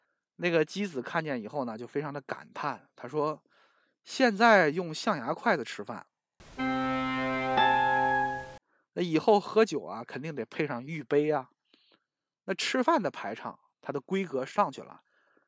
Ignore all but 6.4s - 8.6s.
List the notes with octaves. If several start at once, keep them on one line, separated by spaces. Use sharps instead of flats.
C3 C4
G#5 A5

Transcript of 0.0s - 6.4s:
那个箕子看见以后呢，就非常的感叹，他说：“现在用象牙筷子吃饭，